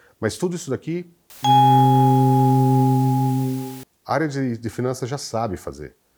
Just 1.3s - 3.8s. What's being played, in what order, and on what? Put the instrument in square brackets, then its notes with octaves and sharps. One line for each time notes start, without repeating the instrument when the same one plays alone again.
[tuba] C3 [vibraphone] G#5